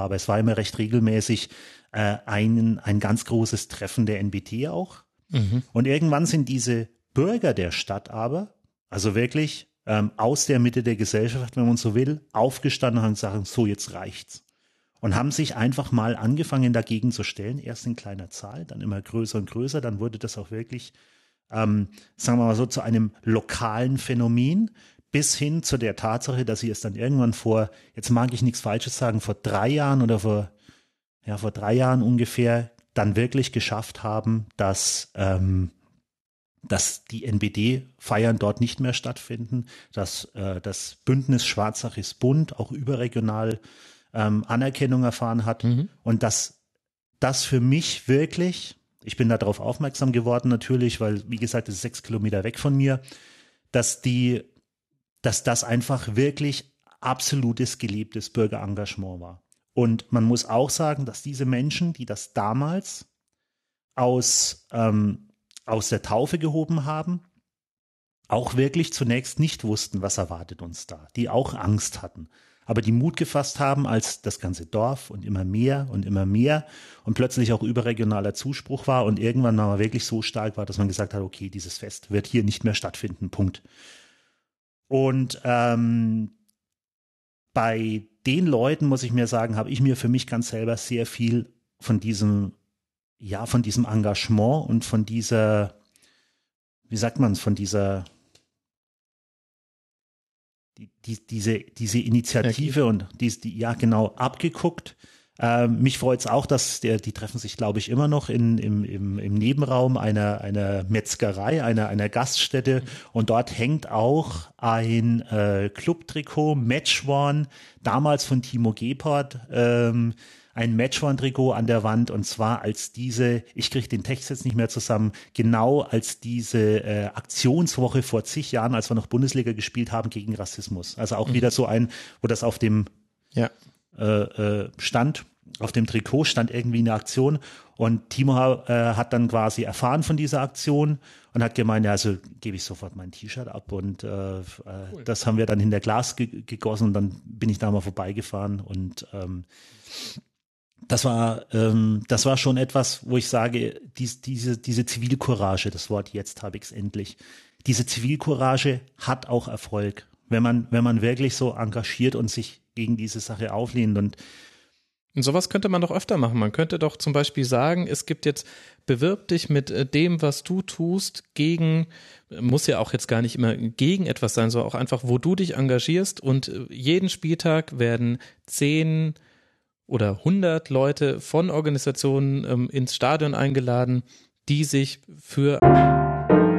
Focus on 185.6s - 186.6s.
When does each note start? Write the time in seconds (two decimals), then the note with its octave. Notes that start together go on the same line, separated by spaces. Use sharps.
185.62 D2 C3 G3 F4
186.29 G2 F3 A3 D#4 A#4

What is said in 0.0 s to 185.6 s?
aber es war immer recht regelmäßig äh, ein, ein ganz großes Treffen der NBT auch. Mhm. Und irgendwann sind diese Bürger der Stadt aber, also wirklich ähm, aus der Mitte der Gesellschaft, wenn man so will, aufgestanden und haben gesagt, so jetzt reicht's. Und haben sich einfach mal angefangen dagegen zu stellen, erst in kleiner Zahl, dann immer größer und größer, dann wurde das auch wirklich, ähm, sagen wir mal so, zu einem lokalen Phänomen, bis hin zu der Tatsache, dass sie es dann irgendwann vor, jetzt mag ich nichts Falsches sagen, vor drei Jahren oder vor, ja, vor drei Jahren ungefähr, dann wirklich geschafft haben, dass ähm, dass die NBD-Feiern dort nicht mehr stattfinden, dass äh, das Bündnis Schwarzach ist bunt auch überregional ähm, Anerkennung erfahren hat mhm. und dass das für mich wirklich, ich bin darauf aufmerksam geworden natürlich, weil wie gesagt, es ist sechs Kilometer weg von mir, dass die, dass das einfach wirklich absolutes gelebtes Bürgerengagement war. Und man muss auch sagen, dass diese Menschen, die das damals aus ähm, aus der Taufe gehoben haben, auch wirklich zunächst nicht wussten, was erwartet uns da, die auch Angst hatten, aber die Mut gefasst haben, als das ganze Dorf und immer mehr und immer mehr und plötzlich auch überregionaler Zuspruch war und irgendwann mal wirklich so stark war, dass man gesagt hat, okay, dieses Fest wird hier nicht mehr stattfinden, Punkt. Und ähm, bei den Leuten, muss ich mir sagen, habe ich mir für mich ganz selber sehr viel von diesem ja, von diesem Engagement und von dieser, wie sagt man es, von dieser, die, die, diese, diese Initiative okay. und die, die, ja, genau, abgeguckt. Ähm, mich freut es auch, dass der, die treffen sich, glaube ich, immer noch in, im, im, im Nebenraum einer, einer Metzgerei, einer, einer Gaststätte. Mhm. Und dort hängt auch ein äh, Clubtrikot, Match One, damals von Timo Gebhardt, ähm, ein Matchone-Trikot an der Wand und zwar als diese, ich kriege den Text jetzt nicht mehr zusammen, genau als diese äh, Aktionswoche vor zig Jahren, als wir noch Bundesliga gespielt haben gegen Rassismus. Also auch mhm. wieder so ein, wo das auf dem ja. äh, äh, stand, auf dem Trikot stand irgendwie eine Aktion und Timo äh, hat dann quasi erfahren von dieser Aktion und hat gemeint, ja, also gebe ich sofort mein T-Shirt ab und äh, äh, cool. das haben wir dann hinter Glas ge gegossen und dann bin ich da mal vorbeigefahren und ähm, das war, ähm, das war schon etwas, wo ich sage, dies, diese, diese Zivilcourage, das Wort jetzt habe ich es endlich. Diese Zivilcourage hat auch Erfolg, wenn man, wenn man wirklich so engagiert und sich gegen diese Sache auflehnt und und sowas könnte man doch öfter machen. Man könnte doch zum Beispiel sagen, es gibt jetzt, bewirb dich mit äh, dem, was du tust, gegen, muss ja auch jetzt gar nicht immer gegen etwas sein, sondern auch einfach, wo du dich engagierst und äh, jeden Spieltag werden zehn oder 100 Leute von Organisationen ähm, ins Stadion eingeladen, die sich für